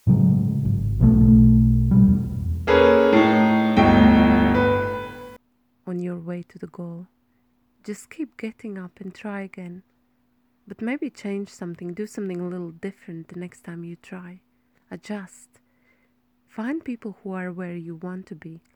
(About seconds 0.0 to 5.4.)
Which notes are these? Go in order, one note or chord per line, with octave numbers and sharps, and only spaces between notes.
A2 C#3 F#3 G#3
G#1
B1 B2 F#3 A3
A1 B2 G3
E2
A#3 C#4 G#4 A4 B4
A2 D#4
G1 D2 A2 D#5 G5
B4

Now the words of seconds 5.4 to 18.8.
on your way to the goal. Just keep getting up and try again. But maybe change something, do something a little different the next time you try. Adjust. Find people who are where you want to be.